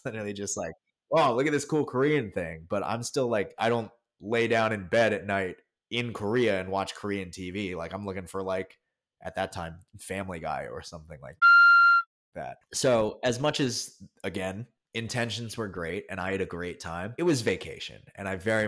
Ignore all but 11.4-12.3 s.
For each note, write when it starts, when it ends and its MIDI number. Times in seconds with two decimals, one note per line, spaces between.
11.42 11.99 89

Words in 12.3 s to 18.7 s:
that. So as much as again intentions were great and i had a great time it was vacation and i very